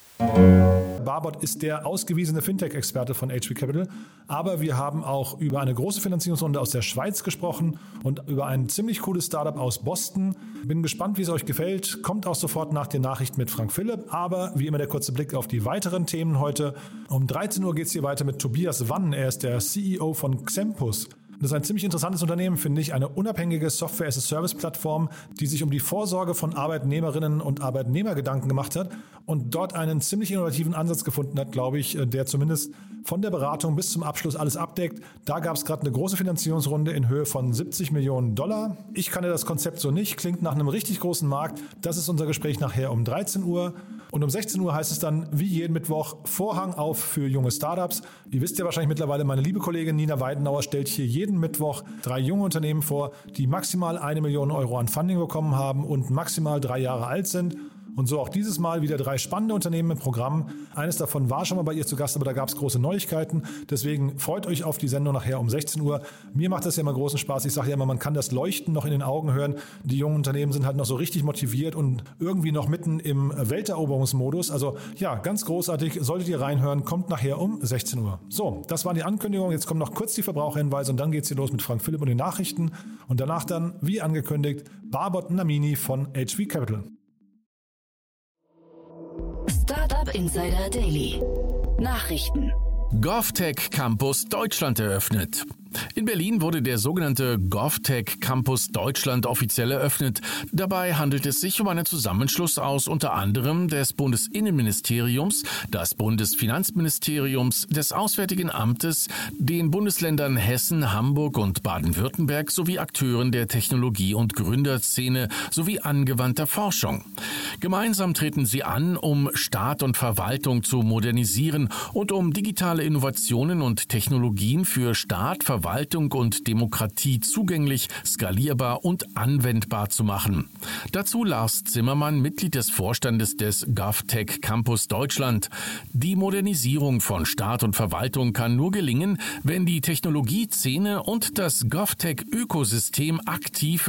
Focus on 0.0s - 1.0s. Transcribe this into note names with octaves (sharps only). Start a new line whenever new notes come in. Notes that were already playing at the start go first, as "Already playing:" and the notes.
A#2
A2
F#2